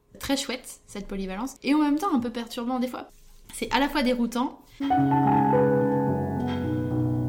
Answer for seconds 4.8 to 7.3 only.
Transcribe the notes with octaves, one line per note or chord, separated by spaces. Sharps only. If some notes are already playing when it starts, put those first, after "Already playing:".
Already playing: C#4
F#5
C#3
A5
G#3 G#5
A5
C#3 B4
C#3
F#2
B3
B1
B1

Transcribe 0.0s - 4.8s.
très chouette cette polyvalence et en même temps un peu perturbant des fois. C'est à la fois déroutant